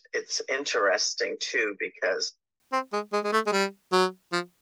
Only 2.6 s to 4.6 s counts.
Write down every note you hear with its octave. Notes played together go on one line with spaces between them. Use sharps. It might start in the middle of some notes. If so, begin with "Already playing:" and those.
C4
G#3
G#3
G#3
A3
G#3
G3
F#3
F3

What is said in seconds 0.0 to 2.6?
it's interesting too because